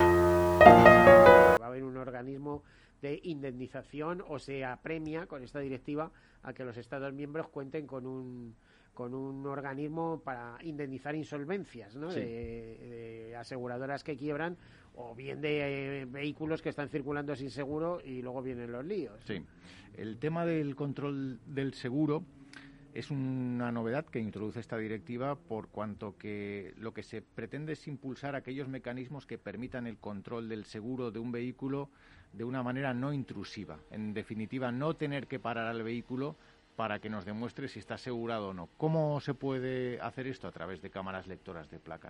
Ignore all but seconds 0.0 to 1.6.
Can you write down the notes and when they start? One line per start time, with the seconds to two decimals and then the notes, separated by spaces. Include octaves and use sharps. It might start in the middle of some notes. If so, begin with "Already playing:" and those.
Already playing: F2 F3 D#5
0.61 D#5
0.66 B1 A#2 F3 F5
0.86 D#5
1.07 C#5
1.26 B4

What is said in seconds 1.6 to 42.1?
va a haber un organismo de indemnización o se apremia con esta directiva a que los Estados miembros cuenten con un con un organismo para indemnizar insolvencias ¿no? de, aseguradoras que quiebran o bien de eh, vehículos que están circulando sin seguro y luego vienen los líos. Sí, el tema del control del seguro es una novedad que introduce esta directiva por cuanto que lo que se pretende es impulsar aquellos mecanismos que permitan el control del seguro de un vehículo de una manera no intrusiva. En definitiva, no tener que parar al vehículo para que nos demuestre si está asegurado o no. ¿Cómo se puede hacer esto? A través de cámaras lectoras de placa.